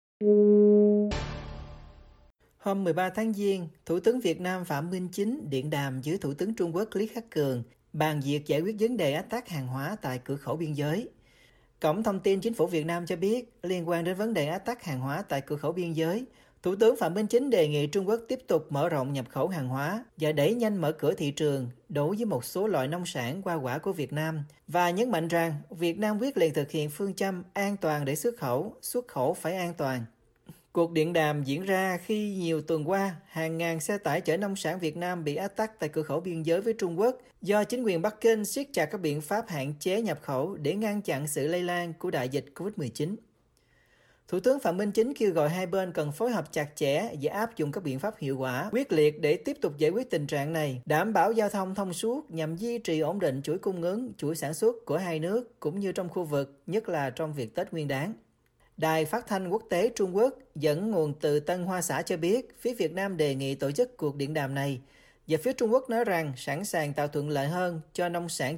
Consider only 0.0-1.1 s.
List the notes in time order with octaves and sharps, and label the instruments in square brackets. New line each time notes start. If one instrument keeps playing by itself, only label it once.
[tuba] G#3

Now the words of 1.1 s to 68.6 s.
Hôm 13 tháng Giêng, Thủ tướng Việt Nam Phạm Minh Chính điện đàm với Thủ tướng Trung Quốc Lý Khắc Cường bàn việc giải quyết vấn đề ách tắc hàng hóa tại cửa khẩu biên giới. Cổng thông tin Chính phủ Việt Nam cho biết, liên quan đến vấn đề ách tắc hàng hóa tại cửa khẩu biên giới, Thủ tướng Phạm Minh Chính đề nghị Trung Quốc tiếp tục mở rộng nhập khẩu hàng hóa và đẩy nhanh mở cửa thị trường đối với một số loại nông sản hoa quả của Việt Nam và nhấn mạnh rằng Việt Nam quyết liệt thực hiện phương châm an toàn để xuất khẩu, xuất khẩu phải an toàn. Cuộc điện đàm diễn ra khi nhiều tuần qua, hàng ngàn xe tải chở nông sản Việt Nam bị ách tắc tại cửa khẩu biên giới với Trung Quốc do chính quyền Bắc Kinh siết chặt các biện pháp hạn chế nhập khẩu để ngăn chặn sự lây lan của đại dịch COVID-19. Thủ tướng Phạm Minh Chính kêu gọi hai bên cần phối hợp chặt chẽ và áp dụng các biện pháp hiệu quả, quyết liệt để tiếp tục giải quyết tình trạng này, đảm bảo giao thông thông suốt nhằm duy trì ổn định chuỗi cung ứng, chuỗi sản xuất của hai nước cũng như trong khu vực, nhất là trong việc Tết Nguyên đán. Đài phát thanh quốc tế Trung Quốc dẫn nguồn từ Tân Hoa Xã cho biết phía Việt Nam đề nghị tổ chức cuộc điện đàm này và phía Trung Quốc nói rằng sẵn sàng tạo thuận lợi hơn cho nông sản